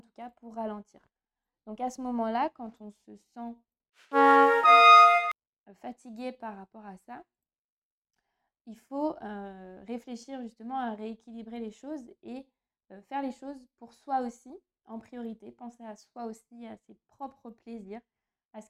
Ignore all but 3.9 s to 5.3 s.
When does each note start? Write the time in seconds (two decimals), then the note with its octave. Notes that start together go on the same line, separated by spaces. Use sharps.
4.14 C#4 A#4
4.65 F5 D#6